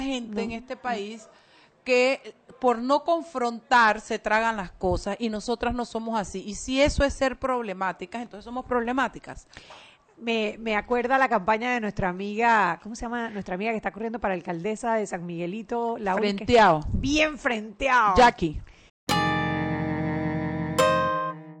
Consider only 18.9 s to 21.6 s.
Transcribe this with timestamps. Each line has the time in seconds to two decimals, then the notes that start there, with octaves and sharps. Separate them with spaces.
19.09 F1 D#3 E3 G#4 D5
20.78 C5 D#5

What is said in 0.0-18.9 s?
gente no. en este país que por no confrontar se tragan las cosas y nosotras no somos así. Y si eso es ser problemáticas, entonces somos problemáticas. Me, me acuerda la campaña de nuestra amiga, ¿cómo se llama? Nuestra amiga que está corriendo para alcaldesa de San Miguelito. La única- Frenteado. Bien frenteado. Jackie.